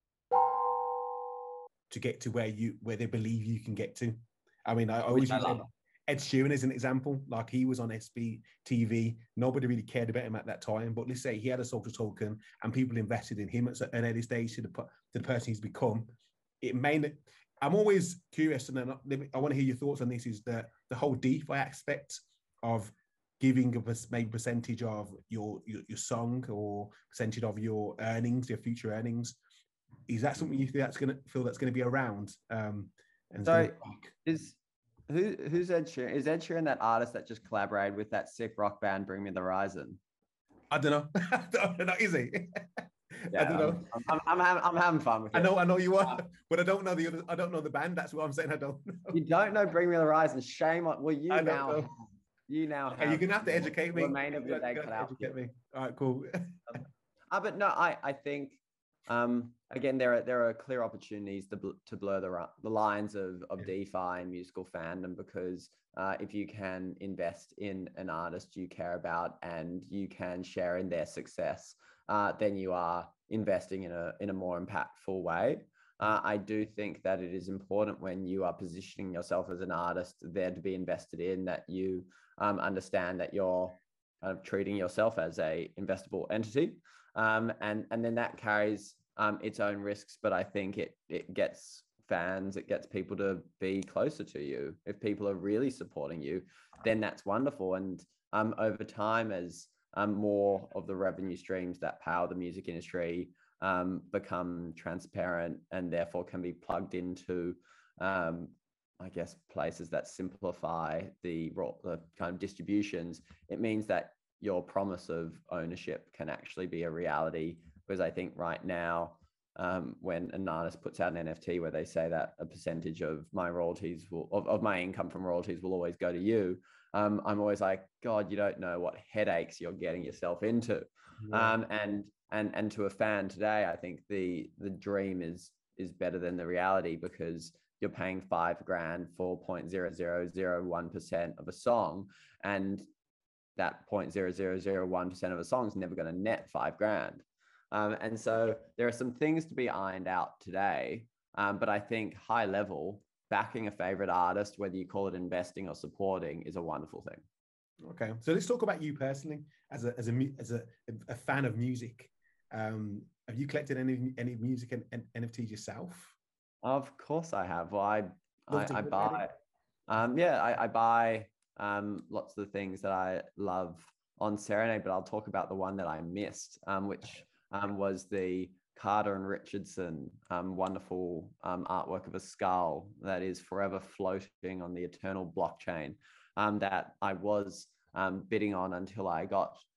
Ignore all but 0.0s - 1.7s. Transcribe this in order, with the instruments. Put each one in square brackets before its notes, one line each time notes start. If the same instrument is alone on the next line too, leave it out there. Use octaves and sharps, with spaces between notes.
[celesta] B4 G5 G#5 A#5 C6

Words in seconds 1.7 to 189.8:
to get to where you where they believe you can get to. I mean, I always use Ed, Sheeran is an example. Like he was on SB TV, nobody really cared about him at that time. But let's say he had a social token and people invested in him at an early stage to the, to the person he's become. It may. I'm always curious, and I want to hear your thoughts on this. Is the the whole DeFi aspect of giving a maybe percentage of your, your, your song or percentage of your earnings, your future earnings. Is that something you feel that's going to feel that's going to be around? Um, and so is who who's Ed Sheeran? Is Ed Sheeran that artist that just collaborated with that sick rock band Bring Me the Horizon? I don't know. I don't know. Is he? Yeah, I don't know. I'm, I'm, I'm, I'm having fun with it. I know, I know you are, but I don't know the other. I don't know the band. That's what I'm saying. I don't know. You don't know Bring Me the Horizon. Shame on. Well, you now. You now okay, you're gonna have to educate me. The Remain of the day cut out. Educate me. All right, cool. uh, but no, I I think um, again there are there are clear opportunities to, to blur the the lines of of DeFi and musical fandom because uh, if you can invest in an artist you care about and you can share in their success, uh, then you are investing in a in a more impactful way. Uh, I do think that it is important when you are positioning yourself as an artist there to be invested in that you um, understand that you're kind of treating yourself as a investable entity, um, and and then that carries um, its own risks. But I think it it gets fans, it gets people to be closer to you. If people are really supporting you, then that's wonderful. And um, over time, as um, more of the revenue streams that power the music industry um, become transparent and therefore can be plugged into, um, I guess, places that simplify the, the kind of distributions, it means that your promise of ownership can actually be a reality. Because I think right now, um, when an artist puts out an NFT where they say that a percentage of my royalties will, of, of my income from royalties will always go to you, um, I'm always like, God, you don't know what headaches you're getting yourself into. Yeah. Um, and and and to a fan today, I think the the dream is is better than the reality because you're paying five grand for 0.0001% of a song and that 0.0001% of a song is never going to net five grand um, and so there are some things to be ironed out today um, but i think high level backing a favorite artist whether you call it investing or supporting is a wonderful thing okay so let's talk about you personally as a as a as a, a fan of music um, have you collected any any music and, and NFTs yourself? Of course, I have. Well, I I, I buy, um, yeah, I, I buy um, lots of the things that I love on Serenade, but I'll talk about the one that I missed, um, which um, was the Carter and Richardson um, wonderful um, artwork of a skull that is forever floating on the eternal blockchain um, that I was um, bidding on until I got